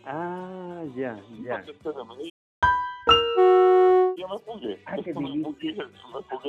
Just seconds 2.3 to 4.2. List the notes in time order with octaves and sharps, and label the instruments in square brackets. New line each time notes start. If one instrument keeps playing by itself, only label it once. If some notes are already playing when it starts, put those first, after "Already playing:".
[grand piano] B5 G6
A#4 E6 F7
[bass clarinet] F#4